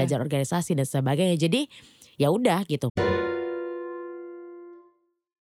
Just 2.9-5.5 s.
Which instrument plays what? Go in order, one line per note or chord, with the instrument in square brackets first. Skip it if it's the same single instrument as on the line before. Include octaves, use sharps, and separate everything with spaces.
[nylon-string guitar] F4 F#4 A#4 B4 D5 F#5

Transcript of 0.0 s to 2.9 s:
belajar organisasi dan sebagainya. Jadi ya udah gitu.